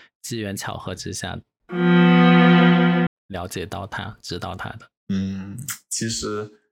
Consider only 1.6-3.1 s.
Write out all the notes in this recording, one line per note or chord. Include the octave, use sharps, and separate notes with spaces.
F3 B3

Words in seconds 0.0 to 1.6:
机缘巧合之下